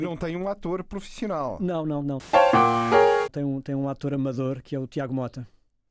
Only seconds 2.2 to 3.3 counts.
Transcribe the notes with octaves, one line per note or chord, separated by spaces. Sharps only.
C5 C#5 F5 G5 A5
A#2 A#3 F#5 G5 D6
G#4 A#4 C#5 G5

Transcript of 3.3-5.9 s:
Tem um, tem um ator amador, que é o Tiago Mota,